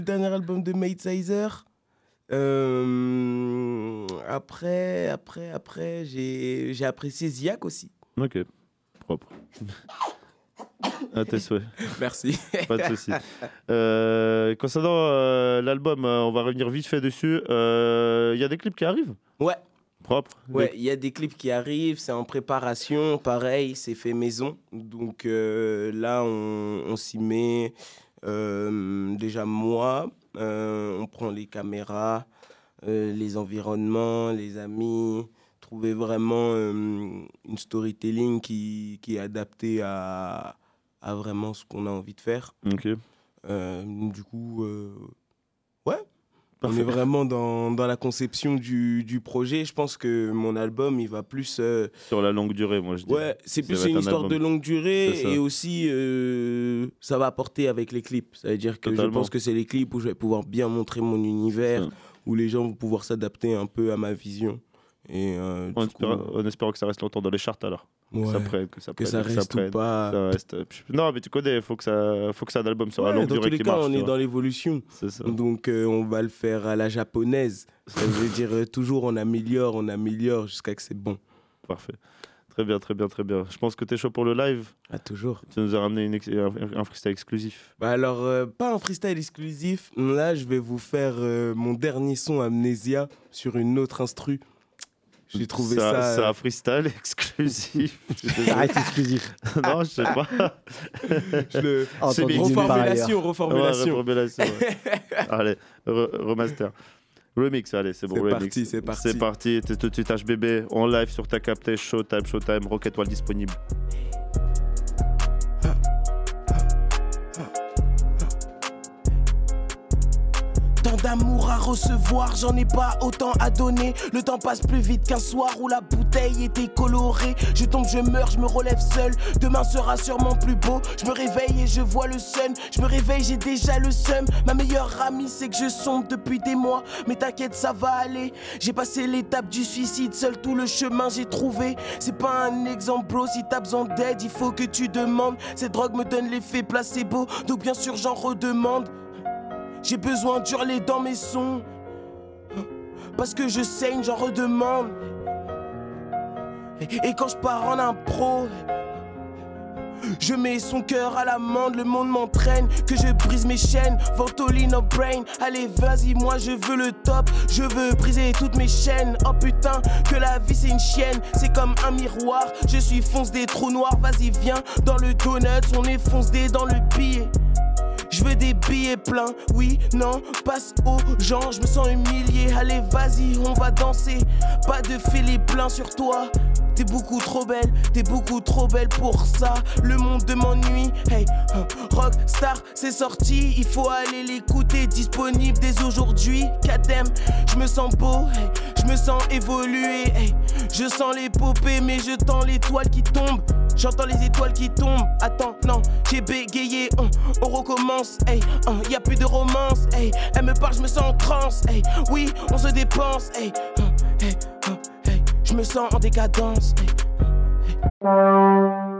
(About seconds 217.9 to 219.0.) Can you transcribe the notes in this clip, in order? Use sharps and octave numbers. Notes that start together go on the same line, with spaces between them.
G3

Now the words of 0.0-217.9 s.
le dernier album de Mate Sizer. Euh, après, après, après, j'ai j'ai apprécié Ziak aussi. Ok, propre. À tes souhaits. Merci. Pas de soucis. Euh, concernant euh, l'album, euh, on va revenir vite fait dessus. Euh, Il y a des clips qui arrivent? Ouais. Propre Ouais, il y a des clips qui arrivent, c'est en préparation, pareil, c'est fait maison. Donc euh, là, on, on s'y met. Euh, déjà, moi, euh, on prend les caméras, les environnements, les amis, trouver vraiment une storytelling qui, qui est adaptée à, à vraiment ce qu'on a envie de faire. Ok. Du coup, euh, On est vraiment dans, dans la conception du, du projet. Je pense que mon album, il va plus. euh, Sur la longue durée, moi je dis. ouais, c'est plus une un histoire de longue durée et aussi euh, ça va apporter avec les clips. Ça veut dire que je pense que c'est les clips où je vais pouvoir bien montrer mon univers, où les gens vont pouvoir s'adapter un peu à ma vision. Et euh, En, espérant, coup, en espérant que ça reste longtemps dans les charts alors. Ouais. Ça prenne, que ça Que prenne, ça reste prenne, pas. ça reste. Non, mais tu connais, faut que ça, faut que ça un album sur la Ouais, longue dans durée tous les cas, marche. on est dans l'évolution. Donc, euh, on va le faire à la japonaise. Ça veut dire euh, toujours on améliore, on améliore jusqu'à que c'est bon. Parfait. Très bien, très bien, très bien. Je pense que tu es chaud pour le live. Ah, toujours. Tu nous as ramené une ex- un, un freestyle exclusif. Bah alors, euh, pas un freestyle exclusif. Là, je vais vous faire euh, mon dernier son Amnesia sur une autre instru. J'ai trouvé C'est un- ça. C'est un freestyle exclusif. Ça reste exclusif. non, je sais pas. Je le- part Reformulation, reformulation. Ouais, reformulation, ouais. allez, re- remaster. Remix, allez, c'est bon. C'est parti, c'est parti. C'est parti, t'es tout de suite HBB en live sur ta capté, Showtime, Showtime, Rock Étoile disponible. D'amour à recevoir, j'en ai pas autant à donner. Le temps passe plus vite qu'un soir où la bouteille était colorée. Je tombe, je meurs, je me relève seul. Demain sera sûrement plus beau. Je me réveille et je vois le sun. Je me réveille, j'ai déjà le seum. Ma meilleure amie, c'est que je sombre depuis des mois. Mais t'inquiète, ça va aller. J'ai passé l'étape du suicide, seul tout le chemin j'ai trouvé. C'est pas un exemple, bro. Si t'as besoin d'aide, il faut que tu demandes. Cette drogue me donne l'effet placebo, donc bien sûr j'en redemande. J'ai besoin d'hurler dans mes sons. Parce que je saigne, j'en redemande. Et, quand je pars en impro, je mets son cœur à l'amende, le monde m'entraîne, que je brise mes chaînes, ventoline en brain. Allez, vas-y, moi je veux le top, je veux briser toutes mes chaînes. Oh putain, que la vie c'est une chienne, c'est comme un miroir. Je suis fonce des trous noirs, vas-y, viens dans le donut, on est fonce des dans le billet. Je veux des billets pleins, oui, non, passe aux gens, je me sens humilié. Allez, vas-y, on va danser. Pas de filet plein sur toi. T'es beaucoup trop belle, t'es beaucoup trop belle pour ça. Le monde de m'ennuie, hey, hein, Rockstar, c'est sorti, il faut aller l'écouter. Disponible dès aujourd'hui, Kadem, je me sens beau, hey, je me sens évoluer, je sens l'épopée, mais je tends l'étoile qui tombe. J'entends les étoiles qui tombent. Attends, non, j'ai bégayé, on, on recommence, hey, hein, y a plus de romance, hey, elle me parle, je me sens en transe, hey, oui, on se dépense, hey, hein, hey, hein, hey, je me sens en décadence, hey,